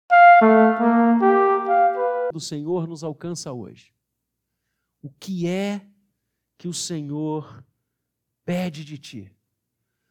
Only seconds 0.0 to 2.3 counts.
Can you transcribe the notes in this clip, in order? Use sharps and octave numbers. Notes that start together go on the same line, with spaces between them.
F5
A3
A#3
G4
F5
B4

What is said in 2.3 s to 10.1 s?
do Senhor nos alcança hoje. O que é que o Senhor pede de ti?